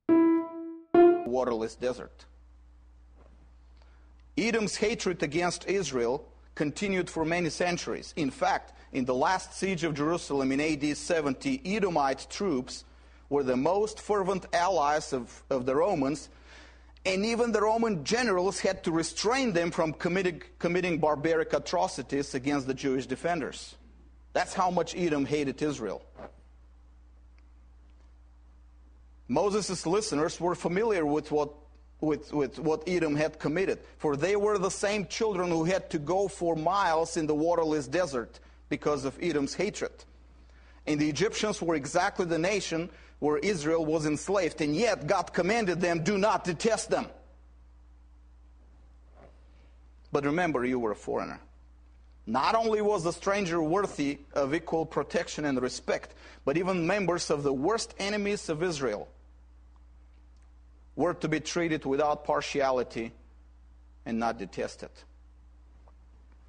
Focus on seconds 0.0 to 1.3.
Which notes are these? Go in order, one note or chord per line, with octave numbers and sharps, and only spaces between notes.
E4
F4